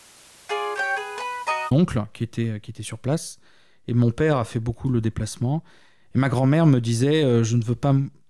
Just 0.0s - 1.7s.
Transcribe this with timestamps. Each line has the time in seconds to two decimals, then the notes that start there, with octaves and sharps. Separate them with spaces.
0.49 F4 G#4 D5
0.76 G4 C#5 G5
0.96 G#4 B4
1.18 B4 B5
1.47 F#4 G4 D#5 A#5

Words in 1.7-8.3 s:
oncle, qui était, qui était sur place. Et mon père a fait beaucoup le déplacement. Et ma grand-mère me disait je, ne veux pas,